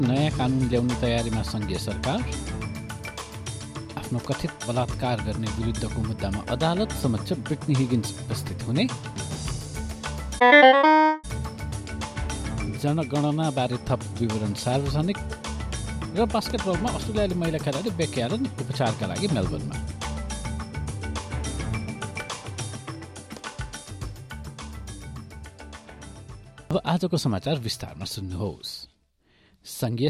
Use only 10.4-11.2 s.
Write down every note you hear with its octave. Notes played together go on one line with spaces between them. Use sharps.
B3
D4
C4
C#4
D#4